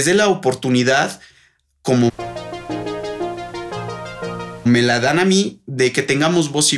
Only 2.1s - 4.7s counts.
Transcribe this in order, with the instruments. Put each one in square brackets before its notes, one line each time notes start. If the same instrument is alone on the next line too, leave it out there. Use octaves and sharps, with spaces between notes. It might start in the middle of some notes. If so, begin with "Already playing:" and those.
[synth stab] A#2 F3 F4
D#4
F4
A#2 F3 D#4 G#4
D#4 G#4
D#4 G#4
A#2 F3 F4
F4
F4 A#4
A#2 F3 G#4 C5
A#4 D#5
C5 F5
A#2 F3 A#4 D#5
A#4 D#5